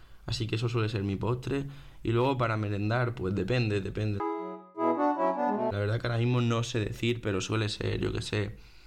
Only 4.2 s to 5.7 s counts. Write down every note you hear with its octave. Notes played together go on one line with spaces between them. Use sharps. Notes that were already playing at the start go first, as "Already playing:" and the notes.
Already playing: E4 G#4
F#3
B2 E4 G#4
D4 F#4
F#3 C#4 E4
B3 D4
G#3
B2 A3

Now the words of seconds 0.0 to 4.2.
Así que eso suele ser mi postre. Y luego para merendar, pues depende, depende.